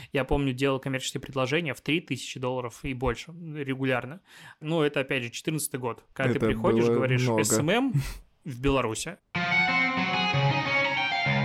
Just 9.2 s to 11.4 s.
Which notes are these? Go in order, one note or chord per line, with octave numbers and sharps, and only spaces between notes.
F3
F#5
C4
F#3
G#4
C#3
D#4
C#4
A#5
G5
F5
C#2